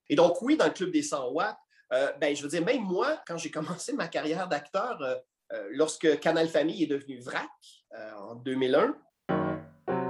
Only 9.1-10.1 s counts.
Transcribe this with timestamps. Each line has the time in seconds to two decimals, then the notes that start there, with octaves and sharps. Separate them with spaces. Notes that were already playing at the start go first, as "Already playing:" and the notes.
9.29 F#1 F#2 D#3
9.88 C3 F#3 C4 F#4